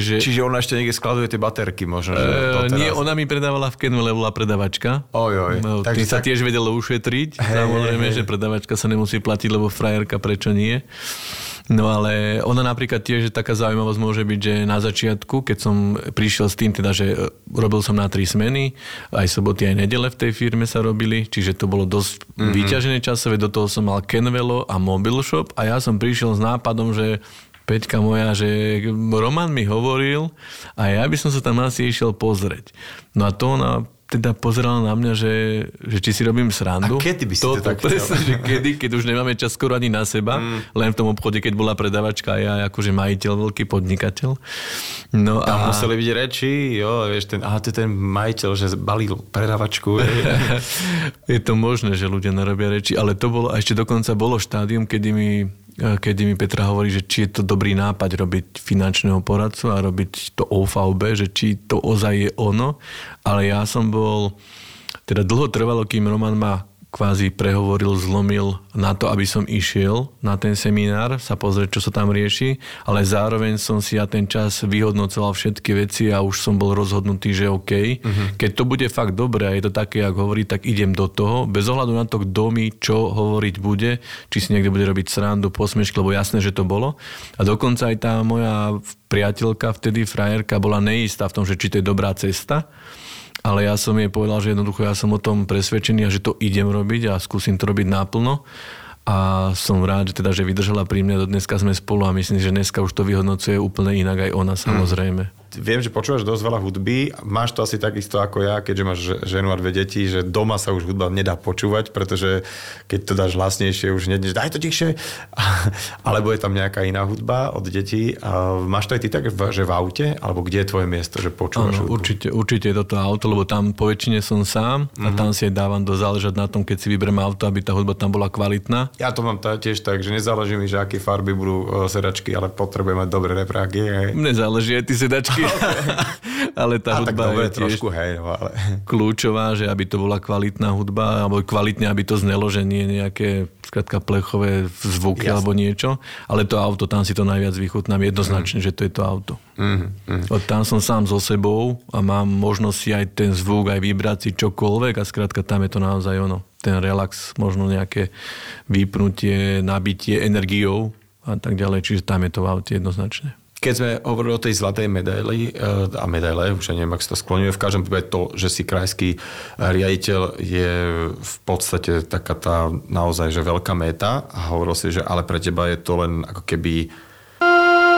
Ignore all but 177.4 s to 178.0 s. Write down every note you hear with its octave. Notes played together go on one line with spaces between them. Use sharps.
F4